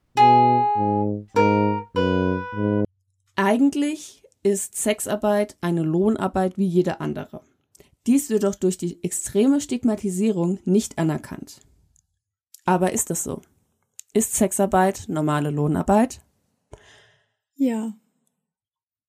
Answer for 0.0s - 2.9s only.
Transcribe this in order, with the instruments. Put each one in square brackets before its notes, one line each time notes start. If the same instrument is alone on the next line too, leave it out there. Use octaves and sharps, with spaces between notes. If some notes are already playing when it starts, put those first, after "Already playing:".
[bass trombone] B2 [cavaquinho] G#4
[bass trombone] G#2
[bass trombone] G#2 [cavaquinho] A#4
[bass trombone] F#2 [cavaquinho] B4
[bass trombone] G#2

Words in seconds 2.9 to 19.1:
Eigentlich ist Sexarbeit eine Lohnarbeit wie jede andere. Dies wird doch durch die extreme Stigmatisierung nicht anerkannt. Aber ist das so? Ist Sexarbeit normale Lohnarbeit? Ja.